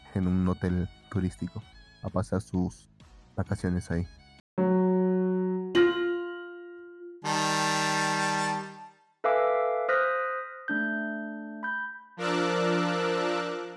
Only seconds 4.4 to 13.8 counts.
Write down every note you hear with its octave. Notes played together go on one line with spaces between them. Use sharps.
F#3
F4 F6 A#6 F#7
D#3 G3 A5
A4 B4 E5 F5 G#5 D6
C5 D#6 F6 F#6 A#6 B6
A3 D4 G6
B5 G6
F3 D4 A#4 D6 E6 F#6